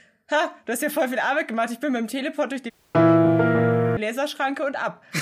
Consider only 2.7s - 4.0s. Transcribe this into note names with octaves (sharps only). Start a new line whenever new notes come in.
A#2 E3 E4
A#2
A#3 A#4
A#2